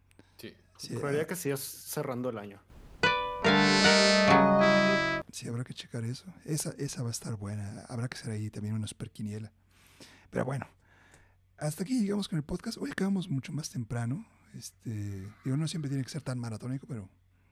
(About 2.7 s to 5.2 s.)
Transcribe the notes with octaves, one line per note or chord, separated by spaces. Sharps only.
B4 D5
D3 G3 A3 A#4 F5 G#5
A#4 D#5 F#5
C#3 F#3
E4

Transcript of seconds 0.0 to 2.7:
Sí. Sí, Creería que sí cerrando el año.